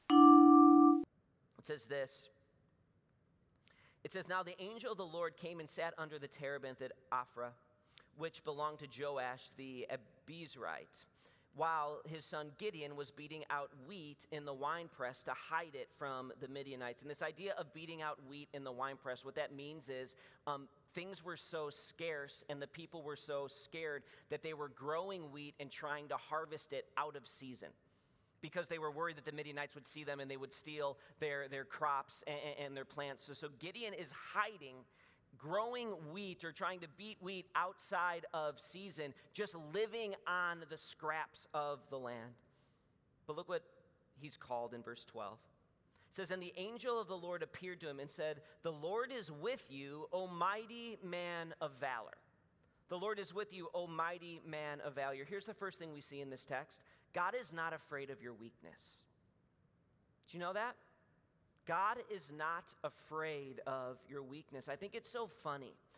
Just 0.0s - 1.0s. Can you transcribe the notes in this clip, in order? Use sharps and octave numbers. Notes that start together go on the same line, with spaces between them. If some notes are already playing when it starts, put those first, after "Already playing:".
D4 E4 F#5 D6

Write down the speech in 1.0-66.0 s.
It says this It says, Now the angel of the Lord came and sat under the terebinth at Ophrah which belonged to Joash the Abiezrite, while his son Gideon was beating out wheat in the winepress to hide it from the Midianites. And this idea of beating out wheat in the winepress, what that means is um, things were so scarce and the people were so scared that they were growing wheat and trying to harvest it out of season because they were worried that the Midianites would see them and they would steal their, their crops and, and their plants. So, so Gideon is hiding growing wheat or trying to beat wheat outside of season, just living on the scraps of the land. But look what he's called in verse 12. It says, And the angel of the Lord appeared to him and said, The Lord is with you, O mighty man of valor. The Lord is with you, O mighty man of valor. Here's the first thing we see in this text God is not afraid of your weakness. Do you know that? God is not afraid of your weakness. I think it's so funny